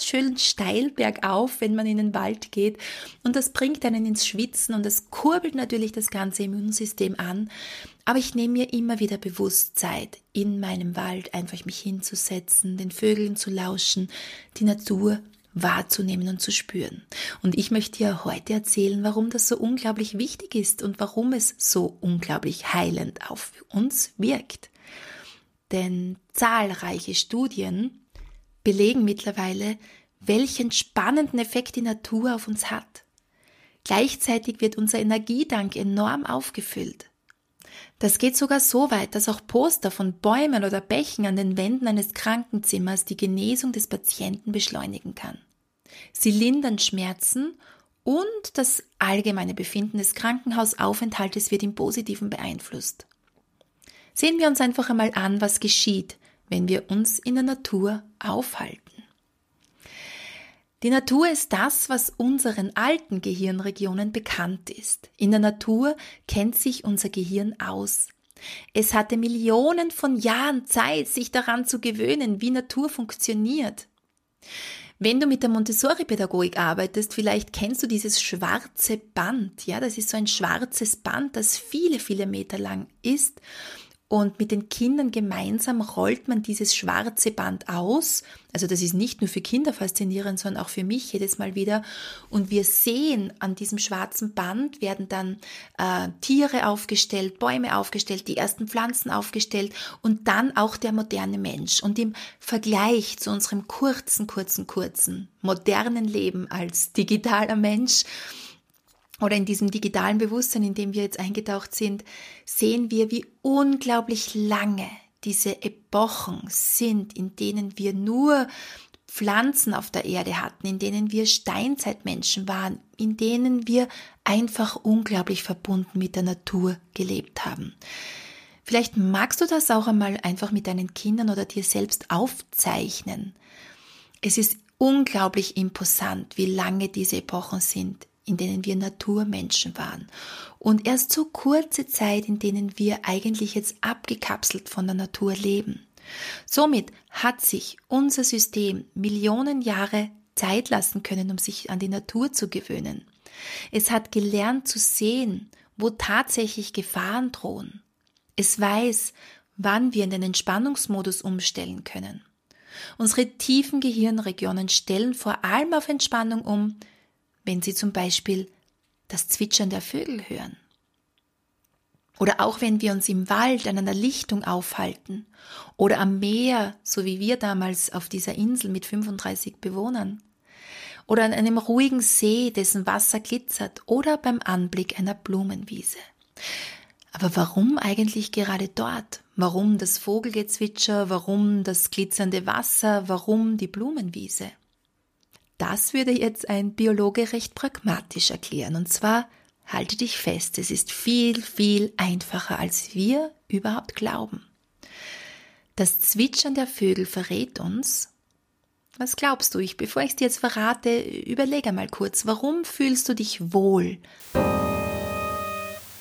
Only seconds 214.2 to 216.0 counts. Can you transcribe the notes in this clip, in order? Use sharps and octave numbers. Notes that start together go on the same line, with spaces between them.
D#1 F2 G#2 G3 C4 D#5 D#6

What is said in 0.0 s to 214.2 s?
schön steil bergauf, wenn man in den Wald geht. Und das bringt einen ins Schwitzen und das kurbelt natürlich das ganze Immunsystem an. Aber ich nehme mir immer wieder bewusst Zeit, in meinem Wald einfach mich hinzusetzen, den Vögeln zu lauschen, die Natur wahrzunehmen und zu spüren. Und ich möchte dir heute erzählen, warum das so unglaublich wichtig ist und warum es so unglaublich heilend auf uns wirkt. Denn zahlreiche Studien belegen mittlerweile, welchen spannenden Effekt die Natur auf uns hat. Gleichzeitig wird unser Energiedank enorm aufgefüllt. Das geht sogar so weit, dass auch Poster von Bäumen oder Bächen an den Wänden eines Krankenzimmers die Genesung des Patienten beschleunigen kann. Sie lindern Schmerzen und das allgemeine Befinden des Krankenhausaufenthaltes wird im Positiven beeinflusst. Sehen wir uns einfach einmal an, was geschieht, wenn wir uns in der Natur aufhalten. Die Natur ist das, was unseren alten Gehirnregionen bekannt ist. In der Natur kennt sich unser Gehirn aus. Es hatte Millionen von Jahren Zeit, sich daran zu gewöhnen, wie Natur funktioniert. Wenn du mit der Montessori-Pädagogik arbeitest, vielleicht kennst du dieses schwarze Band. Ja, das ist so ein schwarzes Band, das viele, viele Meter lang ist und mit den Kindern gemeinsam rollt man dieses schwarze Band aus. Also das ist nicht nur für Kinder faszinierend, sondern auch für mich jedes Mal wieder. Und wir sehen an diesem schwarzen Band werden dann äh, Tiere aufgestellt, Bäume aufgestellt, die ersten Pflanzen aufgestellt und dann auch der moderne Mensch. Und im Vergleich zu unserem kurzen, kurzen, kurzen modernen Leben als digitaler Mensch, oder in diesem digitalen Bewusstsein, in dem wir jetzt eingetaucht sind, sehen wir, wie unglaublich lange diese Epochen sind, in denen wir nur Pflanzen auf der Erde hatten, in denen wir Steinzeitmenschen waren, in denen wir einfach unglaublich verbunden mit der Natur gelebt haben. Vielleicht magst du das auch einmal einfach mit deinen Kindern oder dir selbst aufzeichnen. Es ist unglaublich imposant, wie lange diese Epochen sind in denen wir Naturmenschen waren. Und erst so kurze Zeit, in denen wir eigentlich jetzt abgekapselt von der Natur leben. Somit hat sich unser System Millionen Jahre Zeit lassen können, um sich an die Natur zu gewöhnen. Es hat gelernt zu sehen, wo tatsächlich Gefahren drohen. Es weiß, wann wir in den Entspannungsmodus umstellen können. Unsere tiefen Gehirnregionen stellen vor allem auf Entspannung um, wenn Sie zum Beispiel das Zwitschern der Vögel hören. Oder auch wenn wir uns im Wald an einer Lichtung aufhalten oder am Meer, so wie wir damals auf dieser Insel mit 35 Bewohnern. Oder an einem ruhigen See, dessen Wasser glitzert oder beim Anblick einer Blumenwiese. Aber warum eigentlich gerade dort? Warum das Vogelgezwitscher? Warum das glitzernde Wasser? Warum die Blumenwiese? Das würde jetzt ein Biologe recht pragmatisch erklären. Und zwar, halte dich fest, es ist viel, viel einfacher, als wir überhaupt glauben. Das Zwitschern der Vögel verrät uns, was glaubst du? Ich, bevor ich es dir jetzt verrate, überlege mal kurz, warum fühlst du dich wohl,